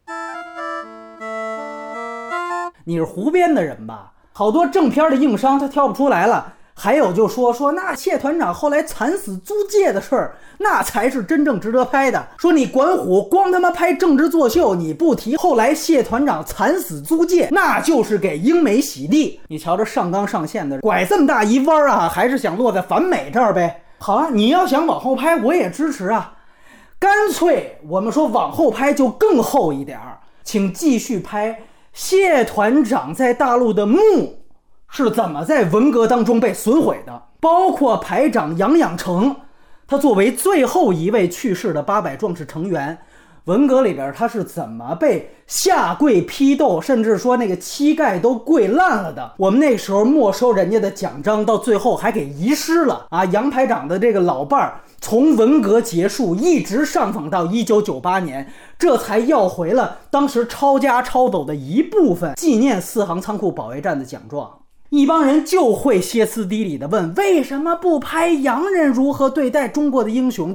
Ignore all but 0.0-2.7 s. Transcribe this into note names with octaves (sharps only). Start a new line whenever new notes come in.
E4 A5
G5
F5
E4
D5
A3
A3 E5
D4
A#3
F4 F5
A5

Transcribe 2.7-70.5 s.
你是胡编的人吧？好多正片的硬伤他挑不出来了。还有就说说那谢团长后来惨死租界的事儿，那才是真正值得拍的。说你管虎光他妈拍政治作秀，你不提后来谢团长惨死租界，那就是给英美洗地。你瞧这上纲上线的，拐这么大一弯儿啊，还是想落在反美这儿呗？好啊，你要想往后拍，我也支持啊。干脆我们说往后拍就更厚一点儿，请继续拍谢团长在大陆的墓。是怎么在文革当中被损毁的？包括排长杨养成，他作为最后一位去世的八百壮士成员，文革里边他是怎么被下跪批斗，甚至说那个膝盖都跪烂了的。我们那时候没收人家的奖章，到最后还给遗失了啊！杨排长的这个老伴儿，从文革结束一直上访到一九九八年，这才要回了当时抄家抄走的一部分纪念四行仓库保卫战的奖状。一帮人就会歇斯底里的问：为什么不拍洋人如何对待中国的英雄？